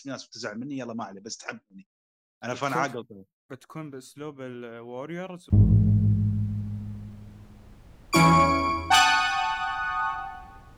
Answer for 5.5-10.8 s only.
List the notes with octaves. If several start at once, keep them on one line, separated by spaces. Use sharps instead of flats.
A1 G#2
E2 C#4 E4 C#6 D7
F#5 G5 A5 C#6 D#6 F#6